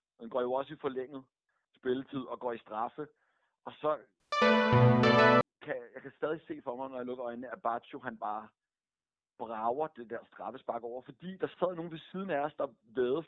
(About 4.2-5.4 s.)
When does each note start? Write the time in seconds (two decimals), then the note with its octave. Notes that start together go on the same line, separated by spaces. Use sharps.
4.32 D5
4.42 A3 B4
4.72 B2
5.03 B2 A4 D5
5.18 B4 E5